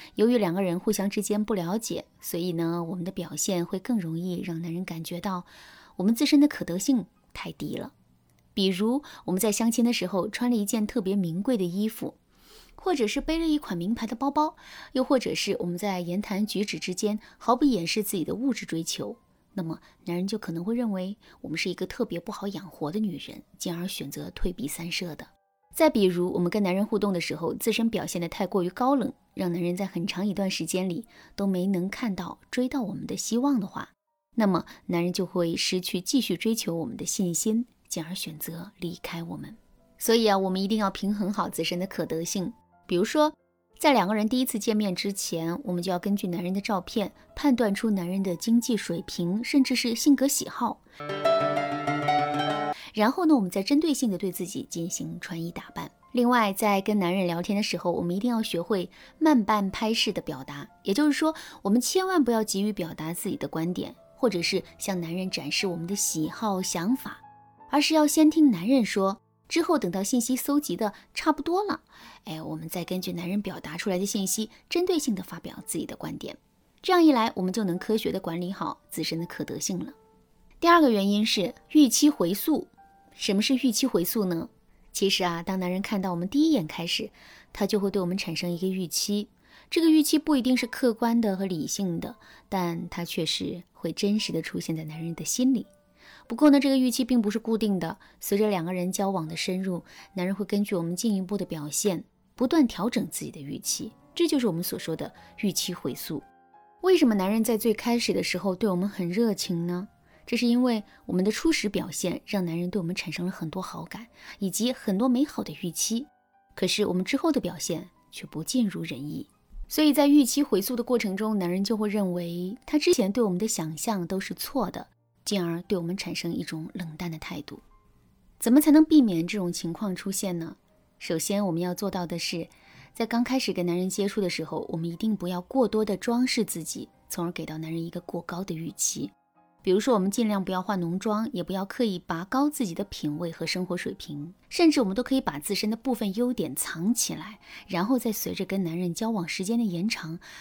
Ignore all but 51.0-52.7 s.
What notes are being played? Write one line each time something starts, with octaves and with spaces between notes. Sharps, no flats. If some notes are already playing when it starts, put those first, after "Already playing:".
Already playing: D3
G3
G3 E5
D3
D3 F5
D3
D3 F5
D3
F#5
D3
D3
G5
G#3 F#5